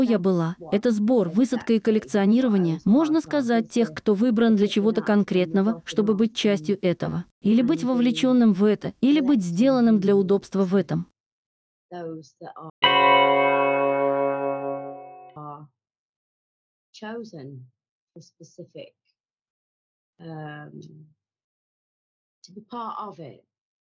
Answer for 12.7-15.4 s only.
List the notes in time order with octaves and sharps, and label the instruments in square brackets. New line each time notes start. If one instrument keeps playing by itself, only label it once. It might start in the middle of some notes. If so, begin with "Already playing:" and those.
[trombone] C#3 [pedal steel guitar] F#4 C5 B5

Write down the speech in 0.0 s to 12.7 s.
я была. Это сбор, высадка и коллекционирование, можно сказать, тех, кто выбран для чего-то конкретного, чтобы быть частью этого. Или быть вовлеченным в это, или быть сделанным для удобства в этом.